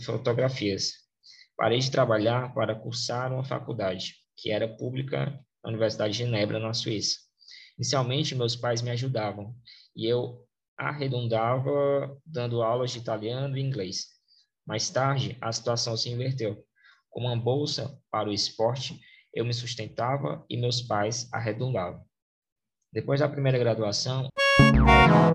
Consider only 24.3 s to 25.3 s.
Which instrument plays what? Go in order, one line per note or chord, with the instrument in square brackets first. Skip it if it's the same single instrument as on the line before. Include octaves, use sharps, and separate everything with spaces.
[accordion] C#5 C#6
[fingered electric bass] C#3 A3
[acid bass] B1
[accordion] F#4 A#4 F5
[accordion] G#2 B2 G#3 [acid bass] E3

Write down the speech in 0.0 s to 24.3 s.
fotografias. Parei de trabalhar para cursar uma faculdade, que era pública na Universidade de Genebra, na Suíça. Inicialmente, meus pais me ajudavam e eu arredondava dando aulas de italiano e inglês. Mais tarde, a situação se inverteu. Com uma bolsa para o esporte, eu me sustentava e meus pais arredondavam. Depois da primeira graduação,